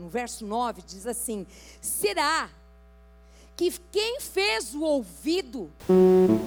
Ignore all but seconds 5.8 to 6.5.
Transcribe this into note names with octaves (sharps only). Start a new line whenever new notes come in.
F#3
A2